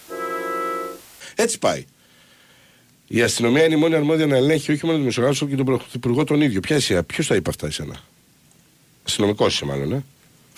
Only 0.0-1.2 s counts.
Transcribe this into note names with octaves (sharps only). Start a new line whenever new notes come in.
F#2 F3 E4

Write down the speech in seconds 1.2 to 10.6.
Έτσι πάει. Η αστυνομία είναι η μόνη αρμόδια να ελέγχει όχι μόνο τον δημοσιογράφο αλλά και τον πρωθυπουργό τον ίδιο. Ποια είσαι, ποιος τα είπε αυτά εσένα; Αστυνομικός είσαι, μάλλον, ε;